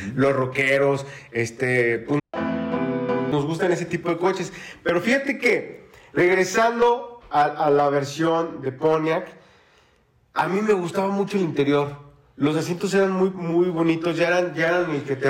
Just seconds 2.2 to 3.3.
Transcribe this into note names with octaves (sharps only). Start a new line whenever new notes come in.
F2 E3 A3 C4 E4
C3 E3 B3
C3 E3 B3